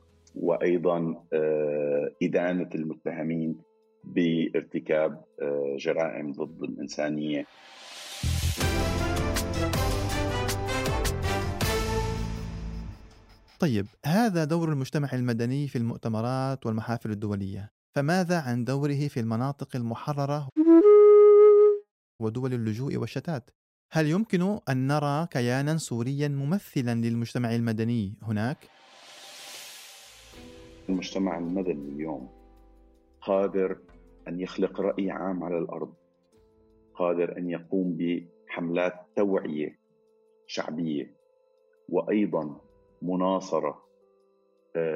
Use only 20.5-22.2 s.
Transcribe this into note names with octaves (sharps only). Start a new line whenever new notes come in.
D#4
E4
G#4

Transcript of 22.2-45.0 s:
ودول اللجوء والشتات؟ هل يمكن أن نرى كيانا سوريا ممثلا للمجتمع المدني هناك؟ المجتمع المدني اليوم قادر أن يخلق رأي عام على الأرض قادر أن يقوم بحملات توعية شعبية وأيضا مناصرة